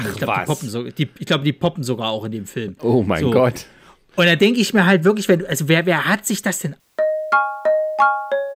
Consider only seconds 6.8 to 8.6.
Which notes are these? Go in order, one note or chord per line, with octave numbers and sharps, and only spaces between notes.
D#5
G#5 C#6 F6
D#5
G#5 C#6 F6
C#5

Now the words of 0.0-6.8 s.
Ach, ich glaube, die, poppen so, die, glaub, die poppen sogar auch in dem Film. Oh mein So. Gott. Und da denke ich mir halt wirklich, wenn, also wer, wer hat sich das denn